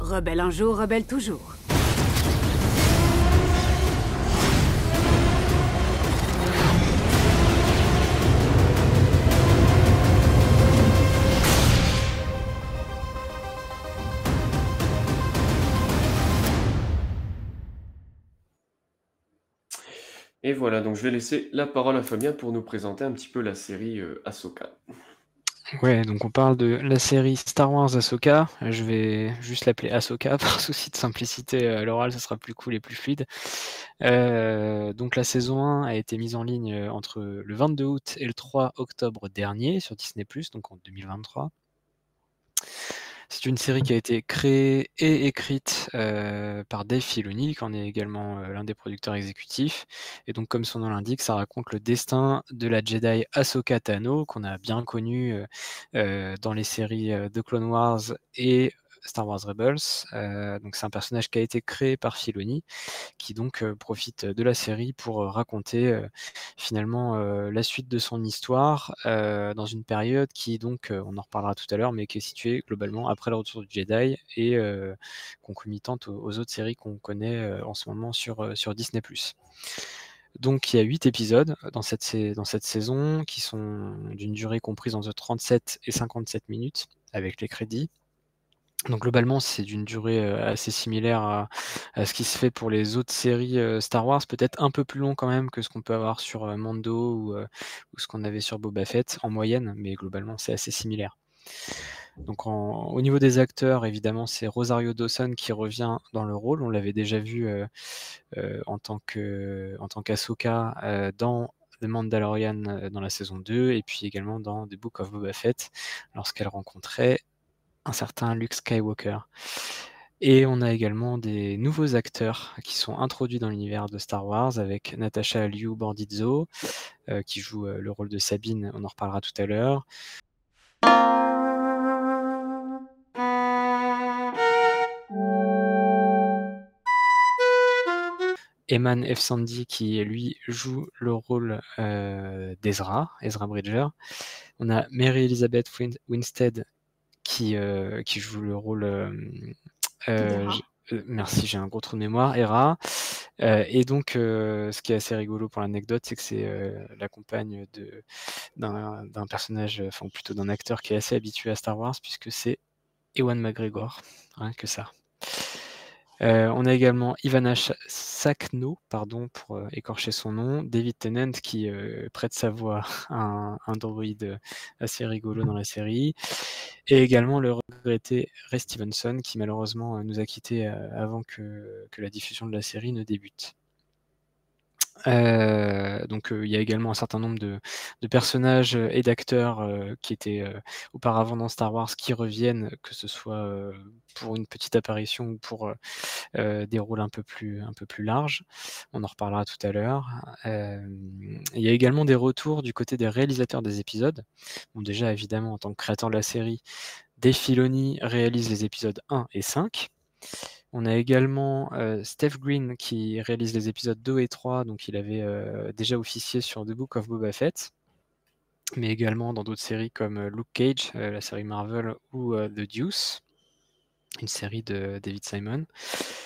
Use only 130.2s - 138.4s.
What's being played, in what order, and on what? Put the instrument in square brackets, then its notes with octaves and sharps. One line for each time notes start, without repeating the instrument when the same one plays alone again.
[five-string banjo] A#3 F4 [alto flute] C4
[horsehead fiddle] B3
A#4 F#5
[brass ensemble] G3 A3 C#5 G5
[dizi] B5
B4
F4
F#4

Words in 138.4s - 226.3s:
Eman F. Sandy qui lui joue le rôle euh, d'Ezra, Ezra Bridger. On a Mary Elizabeth Winstead qui, qui joue le rôle merci, j'ai un gros trou de mémoire, Hera. Euh, et donc, euh, ce qui est assez rigolo pour l'anecdote, c'est que c'est euh, la compagne d'un personnage, enfin plutôt d'un acteur qui est assez habitué à Star Wars, puisque c'est Ewan McGregor, rien que ça. On a également Ivana Sakno, pardon pour écorcher son nom, David Tennant qui prête sa voix à un, un droïde assez rigolo dans la série, et également le regretté Ray Stevenson qui malheureusement nous a quittés avant que la diffusion de la série ne débute. Euh, donc euh, il y a également un certain nombre de, personnages et d'acteurs euh, qui étaient auparavant dans Star Wars qui reviennent, que ce soit pour une petite apparition ou pour des rôles un peu plus un peu plus larges. On en reparlera tout à l'heure. il y a également des retours du côté des réalisateurs des épisodes. Bon déjà évidemment en tant que créateur de la série, Dave réalise les épisodes 1 et 5. On a également euh, Steph Green qui réalise les épisodes 2 et 3, donc il avait euh, déjà officié sur The Book of Boba Fett, mais également dans d'autres séries comme euh, Luke Cage, la série Marvel, ou The Deuce, une série de David Simon.